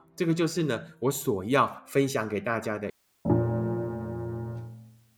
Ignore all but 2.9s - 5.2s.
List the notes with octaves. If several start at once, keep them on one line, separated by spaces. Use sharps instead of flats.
F1 A#2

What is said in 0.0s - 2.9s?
这个就是呢，我所要分享给大家的。